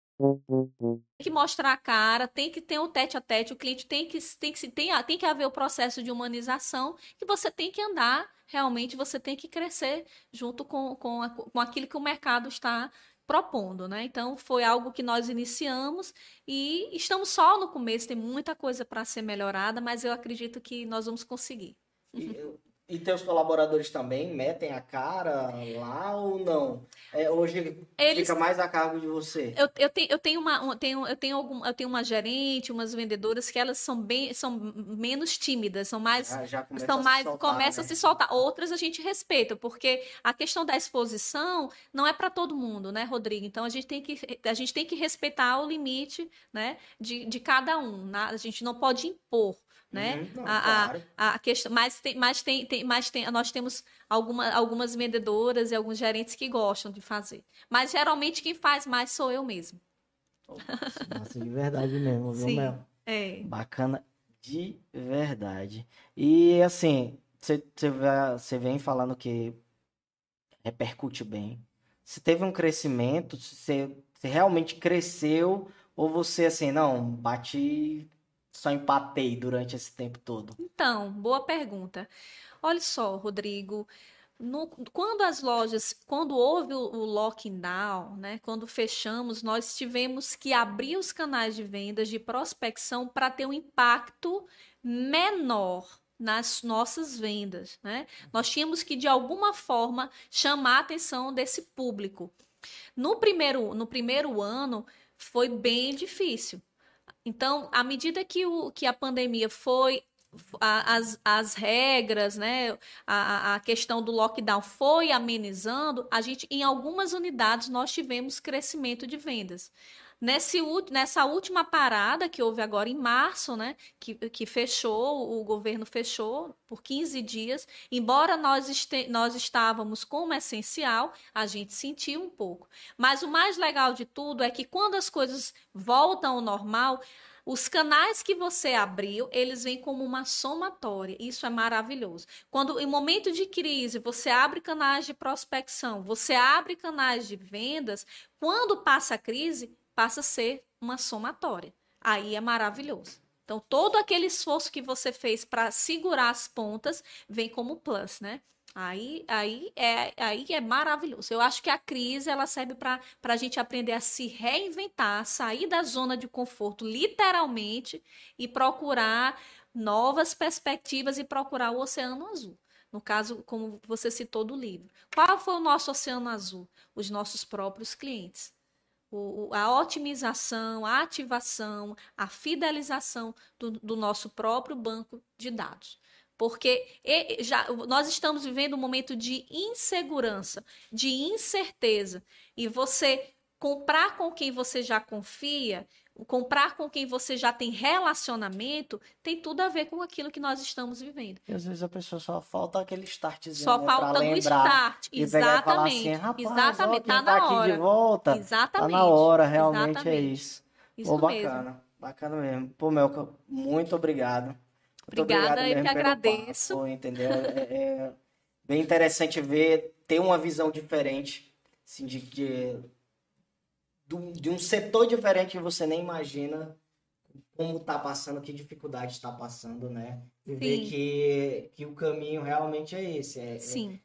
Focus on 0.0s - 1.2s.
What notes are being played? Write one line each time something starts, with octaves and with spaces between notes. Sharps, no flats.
C#3
C3
A#2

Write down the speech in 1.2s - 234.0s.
que mostrar a cara, tem que ter o tete a tete, o cliente tem que tem que tem, tem que haver o processo de humanização que você tem que andar, realmente você tem que crescer junto com, com, a, com aquilo que o mercado está propondo, né? Então foi algo que nós iniciamos e estamos só no começo, tem muita coisa para ser melhorada, mas eu acredito que nós vamos conseguir. Eu, e teus colaboradores também metem a cara lá ou não? É, hoje Eles... fica mais a cargo de você. Eu, eu, tenho, eu tenho uma, tenho, eu tenho algum, eu tenho uma gerente, umas vendedoras que elas são bem, são menos tímidas, são mais, ah, já começa são mais, soltar, começa né? a se soltar. Outras a gente respeita, porque a questão da exposição não é para todo mundo, né, Rodrigo? Então a gente tem que, a gente tem que respeitar o limite, né, de, de cada um. Né? A gente não pode impor né? Uhum, não, a, claro. a, a, questão, mas tem, mas tem, tem, mas tem, nós temos alguma, algumas vendedoras e alguns gerentes que gostam de fazer. Mas geralmente quem faz mais sou eu mesmo. Nossa, de verdade mesmo, viu, Sim, Mel? É. Bacana de verdade. E assim, você vem falando que repercute bem. Você teve um crescimento, você realmente cresceu, ou você assim, não, bati só empatei durante esse tempo todo? Então, boa pergunta. Olha só, Rodrigo, no, quando as lojas, quando houve o, o lockdown, né, quando fechamos, nós tivemos que abrir os canais de vendas de prospecção para ter um impacto menor nas nossas vendas, né? Nós tínhamos que de alguma forma chamar a atenção desse público. No primeiro, no primeiro ano foi bem difícil, então, à medida que, o, que a pandemia foi as, as regras, né, a, a questão do lockdown foi amenizando, a gente, em algumas unidades, nós tivemos crescimento de vendas. Nesse, nessa última parada que houve agora em março, né, que, que fechou, o governo fechou por 15 dias, embora nós, este, nós estávamos como essencial, a gente sentiu um pouco. Mas o mais legal de tudo é que quando as coisas voltam ao normal, os canais que você abriu, eles vêm como uma somatória. Isso é maravilhoso. Quando em momento de crise você abre canais de prospecção, você abre canais de vendas, quando passa a crise, passa a ser uma somatória. Aí é maravilhoso. Então, todo aquele esforço que você fez para segurar as pontas vem como plus, né? Aí, aí, é, aí é maravilhoso. Eu acho que a crise ela serve para a gente aprender a se reinventar, sair da zona de conforto, literalmente, e procurar novas perspectivas e procurar o oceano azul. No caso, como você citou do livro. Qual foi o nosso oceano azul? Os nossos próprios clientes. O, a otimização, a ativação, a fidelização do, do nosso próprio banco de dados. Porque já, nós estamos vivendo um momento de insegurança, de incerteza. E você comprar com quem você já confia, comprar com quem você já tem relacionamento, tem tudo a ver com aquilo que nós estamos vivendo. E às vezes a pessoa só falta aquele startzinho. Só né, falta o start. Exatamente. Assim, Exatamente. Ó, tá, tá na hora. de volta. Exatamente. Tá na hora, realmente é Exatamente. é isso. Isso Pô, bacana. Mesmo. Bacana mesmo. Pô, Melka, muito obrigado. Obrigada, eu que agradeço. Papo, entendeu? É, é, bem interessante ver, ter uma visão diferente, assim, de, de, de um setor diferente que você nem imagina como está passando, que dificuldade está passando, né? E Sim. ver que, que o caminho realmente é esse. É, Sim.